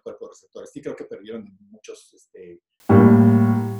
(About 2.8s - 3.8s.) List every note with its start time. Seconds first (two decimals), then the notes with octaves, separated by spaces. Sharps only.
2.89 A2 G3 A#3